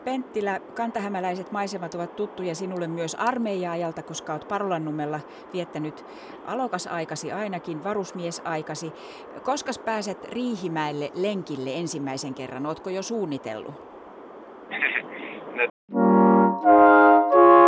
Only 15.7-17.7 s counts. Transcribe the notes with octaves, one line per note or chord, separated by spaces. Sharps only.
G3 A#3 C#4 F4 A#4
D#4 G#4 C5 F5
F4 G#4 C#5 F5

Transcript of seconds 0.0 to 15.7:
Penttilä, kantahämäläiset maisemat ovat tuttuja sinulle myös armeija-ajalta, koska olet Parolannumella viettänyt alokasaikasi ainakin, varusmiesaikasi. Koska pääset Riihimäelle lenkille ensimmäisen kerran? Oletko jo suunnitellut? no